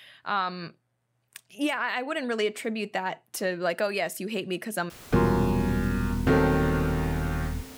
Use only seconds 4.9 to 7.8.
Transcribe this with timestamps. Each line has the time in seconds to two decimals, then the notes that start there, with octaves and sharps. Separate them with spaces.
5.13 D#1 F#2 B2 E3 G3 F4 A#4 C6
6.27 D#2 D#3 F#3 C4 A4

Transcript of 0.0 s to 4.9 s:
Um, yeah, I wouldn't really attribute that to like, oh yes, you hate me because I'm